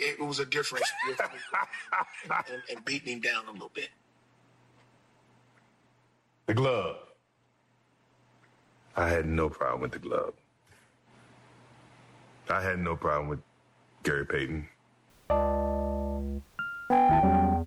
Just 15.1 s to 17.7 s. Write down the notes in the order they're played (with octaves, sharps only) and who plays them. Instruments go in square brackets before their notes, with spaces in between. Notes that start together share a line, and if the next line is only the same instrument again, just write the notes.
[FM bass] C#2 [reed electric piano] D5 D#5 A5
[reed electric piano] F6
[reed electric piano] B3 G#5 [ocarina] G5
[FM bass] G#1 [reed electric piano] D#2 E4 A5
[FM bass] E2 [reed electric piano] F#3 G3 C#4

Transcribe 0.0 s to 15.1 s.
it was a difference and, and beating him down a little bit. The glove. I had no problem with the glove. I had no problem with Gary Payton.